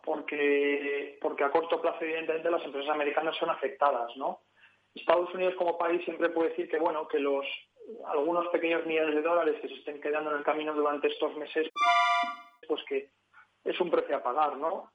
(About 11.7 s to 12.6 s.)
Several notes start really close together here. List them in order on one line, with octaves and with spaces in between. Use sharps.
D6 F5 B5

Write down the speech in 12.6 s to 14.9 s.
pues que es un precio a pagar, ¿no?